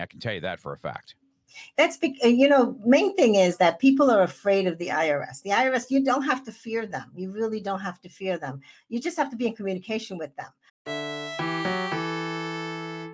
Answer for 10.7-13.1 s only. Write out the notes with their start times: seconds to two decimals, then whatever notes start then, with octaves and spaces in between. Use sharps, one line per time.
10.86 D3 E5
11.38 E3 G4
11.65 F#3
11.91 E3 A4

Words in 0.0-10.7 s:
I can tell you that for a fact. That's be- you know, main thing is that people are afraid of the IRS. The IRS, you don't have to fear them. You really don't have to fear them. You just have to be in communication with them.